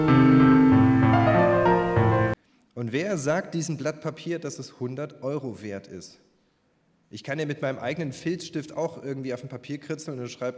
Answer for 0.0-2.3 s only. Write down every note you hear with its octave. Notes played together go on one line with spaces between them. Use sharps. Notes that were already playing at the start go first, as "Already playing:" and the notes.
Already playing: D#3 A4
C3
C3
A2
A2
F5
D#5
F3 D5
C5
F3 A#4
A2
C5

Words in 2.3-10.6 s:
Und wer sagt diesem Blatt Papier, dass es 100 Euro wert ist? Ich kann ja mit meinem eigenen Filzstift auch irgendwie auf ein Papier kritzeln und schreibe